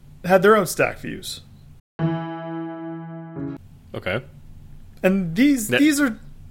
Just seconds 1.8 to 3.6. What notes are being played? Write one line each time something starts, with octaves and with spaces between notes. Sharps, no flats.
E3
C#3